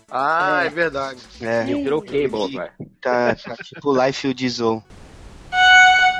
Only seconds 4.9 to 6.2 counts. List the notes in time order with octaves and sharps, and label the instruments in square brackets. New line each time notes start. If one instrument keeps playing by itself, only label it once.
[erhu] F#5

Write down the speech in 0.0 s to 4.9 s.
Ah, é, verdade. É, Ele virou Cable agora. tá, tá tipo Life Dizou.